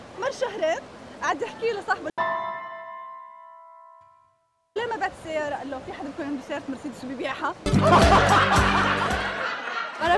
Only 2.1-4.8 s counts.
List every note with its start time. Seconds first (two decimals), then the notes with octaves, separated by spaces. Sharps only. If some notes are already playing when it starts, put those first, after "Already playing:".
2.18 E5 B5 C6 A6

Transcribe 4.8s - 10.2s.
ليه ما بعت السيارة؟ قال له في حدا بيكون عنده سيارة مرسيدس وبيبيعها. مرة